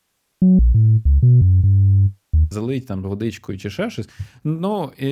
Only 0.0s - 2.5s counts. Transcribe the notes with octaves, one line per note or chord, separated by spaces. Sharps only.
F#3
A#1
A2
C#2
B2
F#2
G2
D#2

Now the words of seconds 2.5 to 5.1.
залити там водичкою чи ще щось. Ну